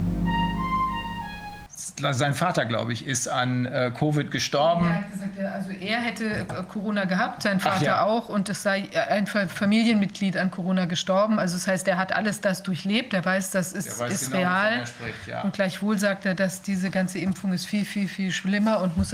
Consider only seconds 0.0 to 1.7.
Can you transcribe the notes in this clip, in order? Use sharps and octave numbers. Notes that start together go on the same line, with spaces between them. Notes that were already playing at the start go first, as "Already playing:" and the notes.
Already playing: G#1 G#2 F3
A#5
C6
A#5
G#5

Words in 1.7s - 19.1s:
sein Vater, glaube ich, ist an äh, Covid gestorben. Er hat gesagt, also er hätte äh, Corona gehabt, sein Vater ja. auch und es sei ein Fa- Familienmitglied an Corona gestorben. Also das heißt, er hat alles das durchlebt, er weiß, das ist, weiß ist genau, real. spricht, ja. Und gleichwohl sagt er, dass diese ganze Impfung ist viel, viel, viel schlimmer und muss